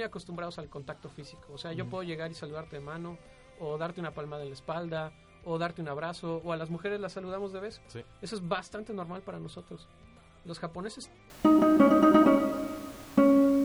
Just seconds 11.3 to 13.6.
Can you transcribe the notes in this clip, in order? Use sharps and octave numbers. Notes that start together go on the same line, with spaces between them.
D#4
D#4
C#4
D#4
D#4
D#4
C#4
C#4